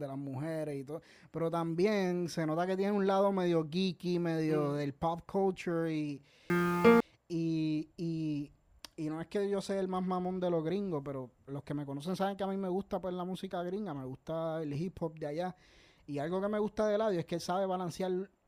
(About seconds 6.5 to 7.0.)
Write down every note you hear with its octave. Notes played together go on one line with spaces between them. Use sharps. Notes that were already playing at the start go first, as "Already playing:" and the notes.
Already playing: F3
A#3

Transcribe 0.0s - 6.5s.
de las mujeres y todo. Pero también se nota que tiene un lado medio geeky, medio mm. del pop culture y,